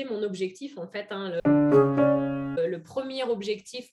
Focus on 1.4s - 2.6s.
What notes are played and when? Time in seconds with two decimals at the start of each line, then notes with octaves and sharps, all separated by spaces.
1.45 D3 D4
1.71 C#3 C#4 G#4
1.97 C#3 C#4 D5